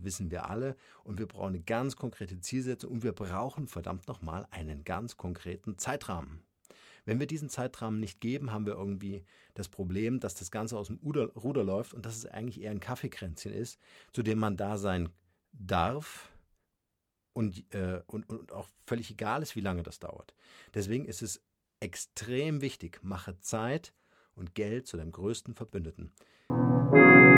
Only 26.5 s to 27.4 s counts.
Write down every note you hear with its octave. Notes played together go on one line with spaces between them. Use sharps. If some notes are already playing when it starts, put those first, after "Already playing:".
Already playing: E1 E2 C#3
E1 E2 C#3 F#3 C#4 G#4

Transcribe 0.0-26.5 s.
Wissen wir alle. Und wir brauchen eine ganz konkrete Zielsetzung und wir brauchen verdammt nochmal einen ganz konkreten Zeitrahmen. Wenn wir diesen Zeitrahmen nicht geben, haben wir irgendwie das Problem, dass das Ganze aus dem Ruder läuft und dass es eigentlich eher ein Kaffeekränzchen ist, zu dem man da sein darf und, äh, und, und auch völlig egal ist, wie lange das dauert. Deswegen ist es extrem wichtig, mache Zeit und Geld zu deinem größten Verbündeten.